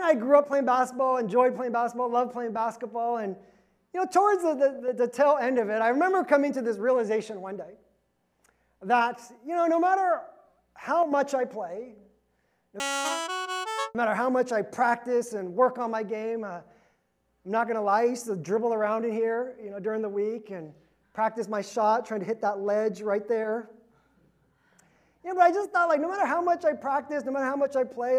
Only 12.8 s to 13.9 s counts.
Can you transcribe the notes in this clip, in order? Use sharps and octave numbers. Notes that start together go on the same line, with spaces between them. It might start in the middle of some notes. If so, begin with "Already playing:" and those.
Already playing: C#4
D#4
E4
F#4
F#4
A4
C#5